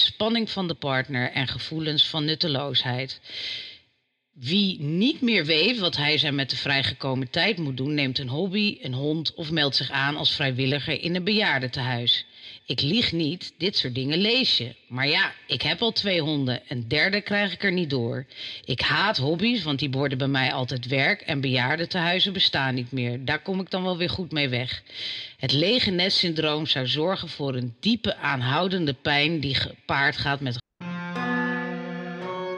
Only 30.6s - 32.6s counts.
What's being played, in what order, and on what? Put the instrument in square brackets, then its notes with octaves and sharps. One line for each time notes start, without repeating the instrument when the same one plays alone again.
[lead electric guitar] F3
[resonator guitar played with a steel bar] B3
[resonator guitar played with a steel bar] F#3 [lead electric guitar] C#5